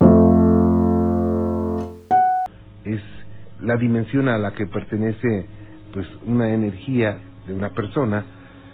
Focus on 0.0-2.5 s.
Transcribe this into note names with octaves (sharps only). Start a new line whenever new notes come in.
F2 F3 A3
F#5